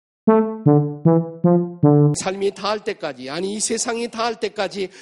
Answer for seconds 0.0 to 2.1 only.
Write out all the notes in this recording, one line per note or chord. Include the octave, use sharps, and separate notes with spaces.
A3
D3
E3
F3
D3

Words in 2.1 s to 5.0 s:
삶이 다할 때까지, 아니 이 세상이 다할 때까지